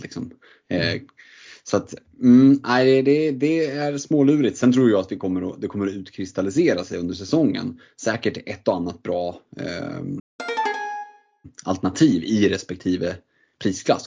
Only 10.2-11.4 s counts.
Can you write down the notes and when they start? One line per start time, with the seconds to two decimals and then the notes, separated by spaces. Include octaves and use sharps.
10.40 F5
10.48 A#4
10.57 A5
10.65 G#4
10.74 G#5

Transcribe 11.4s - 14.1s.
alternativ i respektive prisklass.